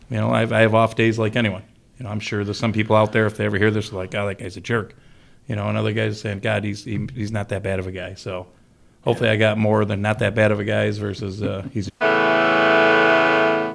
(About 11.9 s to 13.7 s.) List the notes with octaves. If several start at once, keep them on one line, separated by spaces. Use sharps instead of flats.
A2 C#3 E3 A3 B3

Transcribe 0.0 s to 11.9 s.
You know, I have, I have off days like anyone. You know, I'm sure there's some people out there if they ever hear this, like, "Oh, that guy's a jerk." You know, and other guys are saying, "God, he's he, he's not that bad of a guy." So. Hopefully, I got more than not that bad of a guys versus uh, he's a